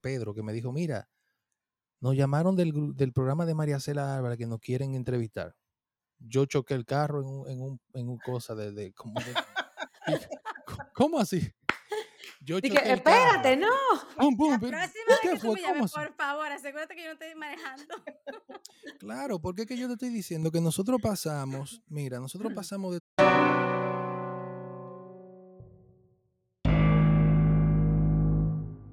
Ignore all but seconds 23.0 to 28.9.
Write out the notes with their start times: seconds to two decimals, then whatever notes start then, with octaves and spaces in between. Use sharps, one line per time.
23.19 C3 F#3 B3 D4 D5
26.65 G#1 A#2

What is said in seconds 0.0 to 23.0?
Pedro, que me dijo, mira, nos llamaron del, del programa de María Cela Álvarez que nos quieren entrevistar. Yo choqué el carro en un, en un, en un cosa de, de- como de- ¿Cómo así? Yo Dije, espérate, no. La próxima ¿qué vez que tú me ¿Cómo llames, por favor, asegúrate que yo no estoy manejando. Claro, porque es que yo te estoy diciendo que nosotros pasamos, mira, nosotros pasamos de